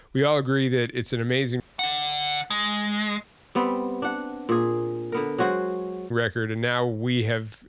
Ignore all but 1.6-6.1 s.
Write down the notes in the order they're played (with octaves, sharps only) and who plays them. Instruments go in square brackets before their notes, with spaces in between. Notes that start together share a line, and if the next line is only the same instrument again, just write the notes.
[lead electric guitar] D3 F#5
G#3
[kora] G3 B3 C4
D4 F#5
A#2 G#4
D3 B3 A#4
F#3 G#3 F#4 C5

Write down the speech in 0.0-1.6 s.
we all agree that it's an amazing